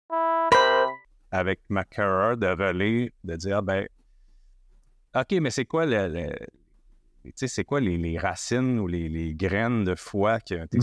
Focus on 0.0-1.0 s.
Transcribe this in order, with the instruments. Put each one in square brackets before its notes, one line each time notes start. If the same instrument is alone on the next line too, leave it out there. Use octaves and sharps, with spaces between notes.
[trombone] E4
[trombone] C3 [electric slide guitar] A#4 C5 [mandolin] B5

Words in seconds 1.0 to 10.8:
avec McCarrer de relais, de dire, ben, OK, mais c'est quoi le, sais, c'est quoi les, racines ou les, graines de foi qui ont été Mhm.